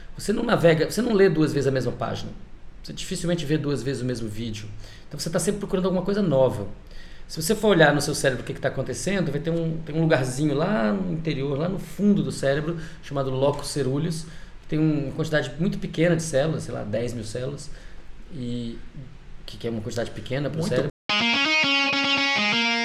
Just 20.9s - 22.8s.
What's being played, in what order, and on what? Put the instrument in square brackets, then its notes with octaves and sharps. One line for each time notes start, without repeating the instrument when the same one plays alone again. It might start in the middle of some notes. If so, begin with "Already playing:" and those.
[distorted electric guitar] G#3
A#3
C#4
D#4
C#4
C#4
C#4
C#4
G#3
A#3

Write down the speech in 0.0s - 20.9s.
você não navega, você não lê duas vezes a mesma página. Você dificilmente vê duas vezes o mesmo vídeo. Então você está sempre procurando alguma coisa nova. Se você for olhar no seu cérebro o que está acontecendo, vai ter um, tem um lugarzinho lá no interior, lá no fundo do cérebro, chamado locus ceruleus. Tem uma quantidade muito pequena de células, sei lá, 10 mil células. E que, que é uma quantidade pequena para o cérebro.